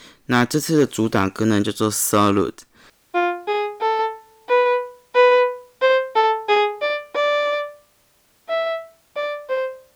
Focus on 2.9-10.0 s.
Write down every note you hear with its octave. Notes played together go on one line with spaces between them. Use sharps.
F4
G#4
A4
B4
B4
C5
A4
G#4
D5
D5
E5
D5
C5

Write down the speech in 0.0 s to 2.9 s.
那这次的主打歌呢叫做 Salute，